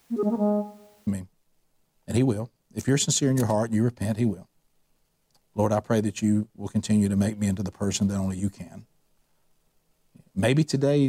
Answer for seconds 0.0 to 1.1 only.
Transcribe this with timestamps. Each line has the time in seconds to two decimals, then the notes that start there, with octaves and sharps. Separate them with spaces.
0.10 A#3
0.17 G#4
0.24 G#3
0.31 A#3
0.38 G#3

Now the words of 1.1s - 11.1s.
me. And He will. If you're sincere in your heart, you repent, He will. Lord, I pray that you will continue to make me into the person that only you can. Maybe today